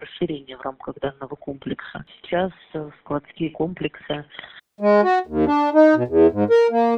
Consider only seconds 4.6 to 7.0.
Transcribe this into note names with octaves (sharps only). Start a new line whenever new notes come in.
G#3
F#4
D#2
D4
D#4
B2
E2
G#2
A#4
A#3